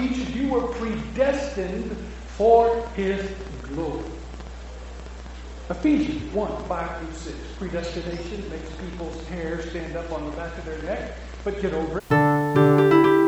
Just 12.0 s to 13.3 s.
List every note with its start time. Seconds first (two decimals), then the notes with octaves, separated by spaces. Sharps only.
12.11 D3 A4
12.56 D3 G4
12.78 G4
12.91 E4
13.04 G4